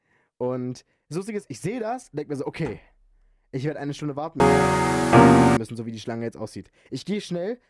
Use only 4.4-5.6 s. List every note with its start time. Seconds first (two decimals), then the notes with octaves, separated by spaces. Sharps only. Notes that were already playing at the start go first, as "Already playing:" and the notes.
Already playing: E2 C#3 F#3 G#4
5.13 E2 C3 F3 A#3 C#4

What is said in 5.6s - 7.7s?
müssen, so wie die Schlange jetzt aussieht. Ich gehe schnell